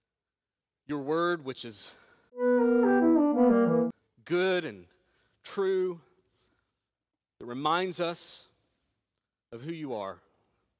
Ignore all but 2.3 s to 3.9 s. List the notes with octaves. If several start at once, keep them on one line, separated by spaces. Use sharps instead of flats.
B3 B4
A#4
G4
E4
D4
A#3 B3
G3 A#3
E3 A#3